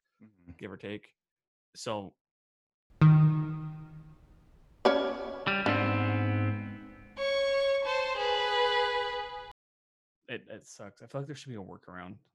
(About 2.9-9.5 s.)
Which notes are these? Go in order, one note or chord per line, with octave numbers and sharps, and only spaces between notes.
D#3
C#4 C#5 D5
G3
G#2 B3 C4 D4
C#5 C#6
C5 A5
G#4 B4